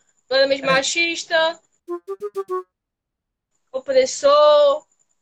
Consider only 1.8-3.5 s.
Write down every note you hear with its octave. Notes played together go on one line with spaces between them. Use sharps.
F4
G4
G#4
G4
F#4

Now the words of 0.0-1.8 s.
completamente É. machista,